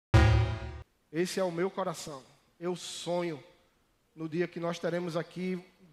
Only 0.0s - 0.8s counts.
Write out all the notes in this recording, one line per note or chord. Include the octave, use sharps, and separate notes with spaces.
D2 A2